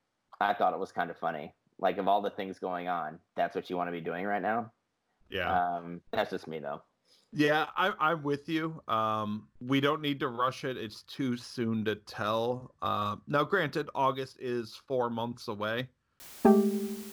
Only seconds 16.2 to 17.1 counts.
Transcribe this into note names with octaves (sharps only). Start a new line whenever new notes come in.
G#3 A3 G4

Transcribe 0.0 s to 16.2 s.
I thought it was kind of funny. Like of all the things going on, that's what you want to be doing right now. Yeah. Um, that's just me though. Yeah, I, I'm with you. Um, we don't need to rush it. It's too soon to tell. Uh, now, granted, August is four months away,